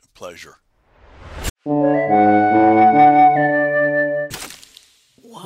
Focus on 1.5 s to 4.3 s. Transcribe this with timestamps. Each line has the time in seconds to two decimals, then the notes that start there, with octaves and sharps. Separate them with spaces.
1.66 D3
1.81 C#5
1.94 E5
2.09 G#2 F#5
2.51 A2
2.93 D3
3.36 D3 D5
3.78 D3